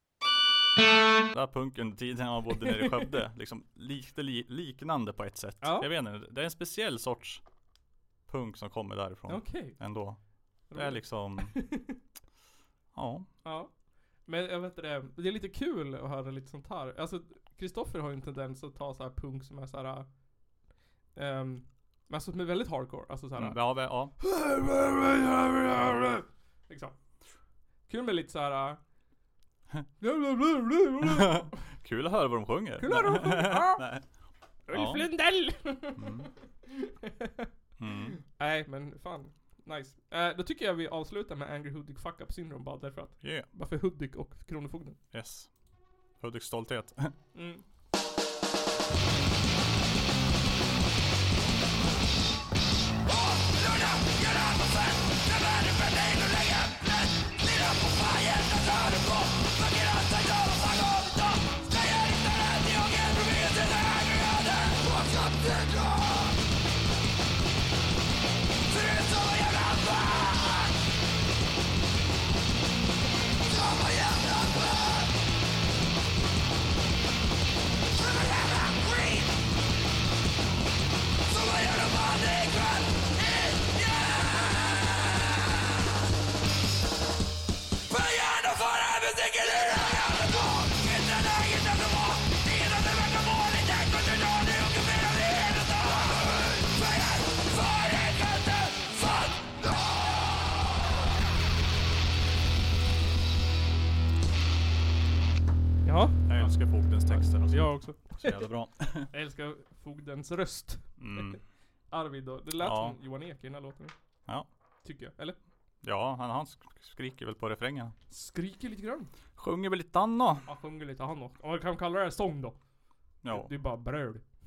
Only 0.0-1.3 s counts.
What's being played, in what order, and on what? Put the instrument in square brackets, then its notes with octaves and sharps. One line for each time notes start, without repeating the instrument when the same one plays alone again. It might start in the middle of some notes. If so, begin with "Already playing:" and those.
[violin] D6 F#6
[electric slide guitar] A3